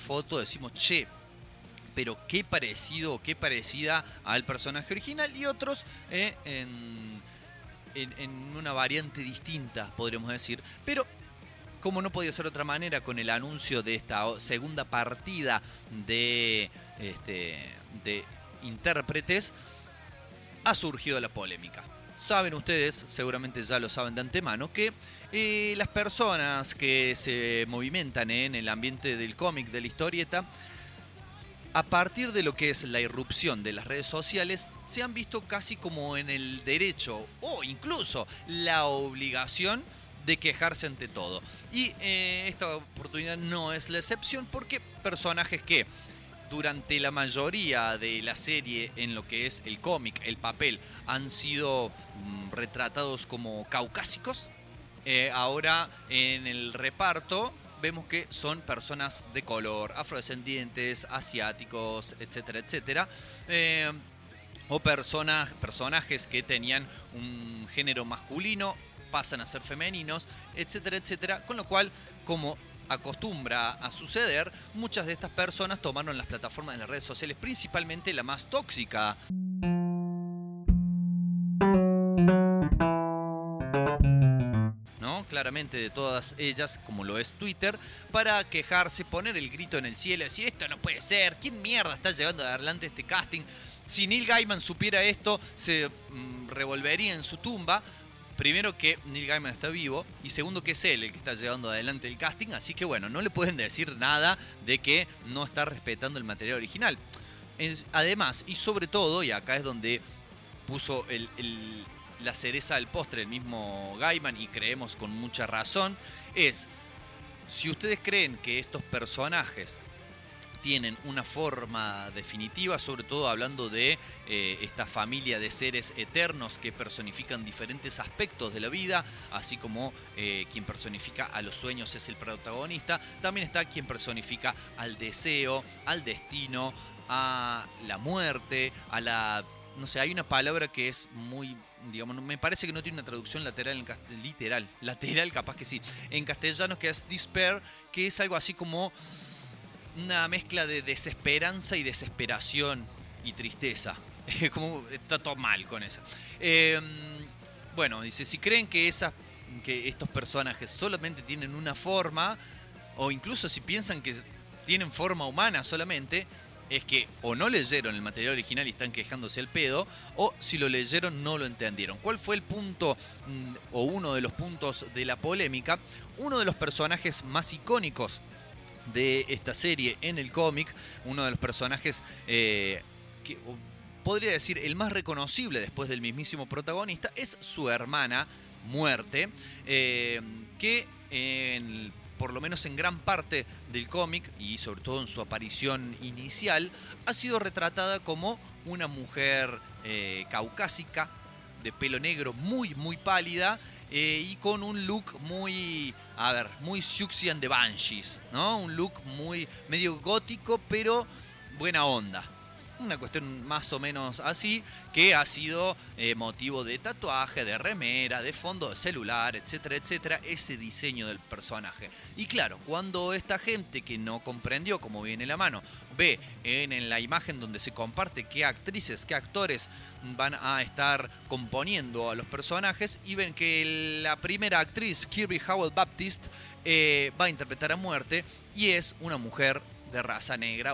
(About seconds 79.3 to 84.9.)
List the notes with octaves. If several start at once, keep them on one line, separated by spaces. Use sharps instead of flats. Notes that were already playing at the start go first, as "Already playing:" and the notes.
Already playing: F#3
F3
F3
G3
F#3
F3
F#3
D3
D#3
E3
C3
C#3
D3
D3
C#3
C3
B2
A2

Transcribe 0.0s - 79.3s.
foto, decimos, che, pero qué parecido, qué parecida al personaje original y otros eh, en, en- en una variante distinta, podríamos decir. Pero como no podía ser de otra manera con el anuncio de esta segunda partida de, este, de intérpretes, ha surgido la polémica. Saben ustedes, seguramente ya lo saben de antemano, que eh, las personas que se movimentan en el ambiente del cómic, de la historieta, a partir de lo que es la irrupción de las redes sociales, se han visto casi como en el derecho o incluso la obligación de quejarse ante todo. Y eh, esta oportunidad no es la excepción porque personajes que durante la mayoría de la serie en lo que es el cómic, el papel, han sido mm, retratados como caucásicos, eh, ahora en el reparto vemos que son personas de color, afrodescendientes, asiáticos, etcétera, etcétera. Eh, o personas, personajes que tenían un género masculino pasan a ser femeninos, etcétera, etcétera. Con lo cual, como acostumbra a suceder, muchas de estas personas tomaron las plataformas de las redes sociales, principalmente la más tóxica,